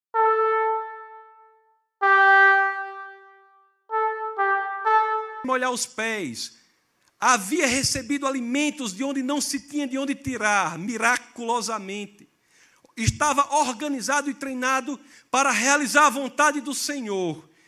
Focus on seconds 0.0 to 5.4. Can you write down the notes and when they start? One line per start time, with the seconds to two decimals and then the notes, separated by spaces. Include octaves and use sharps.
0.15 A4
2.03 G4
3.91 A4
4.38 G4
4.85 A4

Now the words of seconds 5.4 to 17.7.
molhar os pés. Havia recebido alimentos de onde não se tinha de onde tirar, miraculosamente. Estava organizado e treinado para realizar a vontade do Senhor.